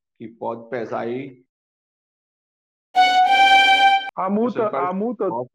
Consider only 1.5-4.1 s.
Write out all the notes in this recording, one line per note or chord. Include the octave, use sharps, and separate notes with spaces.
F#5
G5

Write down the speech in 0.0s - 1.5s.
que pode pesar aí.